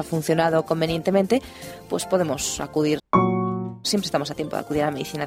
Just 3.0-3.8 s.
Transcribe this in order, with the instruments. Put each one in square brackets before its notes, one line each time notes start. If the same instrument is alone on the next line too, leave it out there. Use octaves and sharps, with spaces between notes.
[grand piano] A#2 F#3 C#6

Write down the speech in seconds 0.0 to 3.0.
ha funcionado convenientemente, pues podemos acudir,